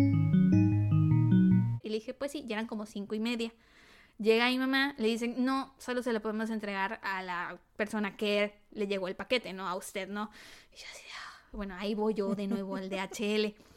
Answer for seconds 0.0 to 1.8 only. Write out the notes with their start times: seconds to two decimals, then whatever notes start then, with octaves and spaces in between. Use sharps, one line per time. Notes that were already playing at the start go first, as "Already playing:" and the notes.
Already playing: G#2 C#4
0.13 D#3
0.33 F#3
0.52 G#2 D#4
0.72 G#2
0.91 D#3
1.11 A#2
1.31 F#3
1.51 A#2